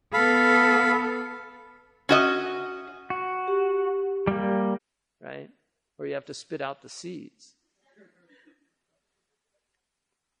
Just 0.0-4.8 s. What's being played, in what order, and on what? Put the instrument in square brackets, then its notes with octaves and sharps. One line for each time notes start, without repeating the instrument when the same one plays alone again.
[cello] B3 A4 [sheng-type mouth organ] F5 B5
[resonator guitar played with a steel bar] C#4 F#4 D#5
[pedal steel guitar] F#4
[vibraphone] G4
[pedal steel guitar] G3 A#3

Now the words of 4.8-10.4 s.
right? Where you have to spit out the seeds.